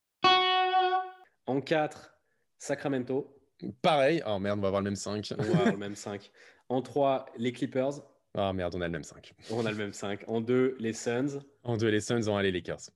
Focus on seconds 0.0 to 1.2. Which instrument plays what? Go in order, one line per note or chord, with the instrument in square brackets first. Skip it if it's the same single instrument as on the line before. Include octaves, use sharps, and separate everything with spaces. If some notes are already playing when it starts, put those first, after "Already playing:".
[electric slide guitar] F#4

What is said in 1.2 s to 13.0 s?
En 4, Sacramento. Pareil. Oh merde, on va avoir le même 5. On va avoir le même 5. En 3, les Clippers. Ah merde, on a le même 5. On a le même 5. En 2, les Suns. En 2, les Suns, on a les Lakers.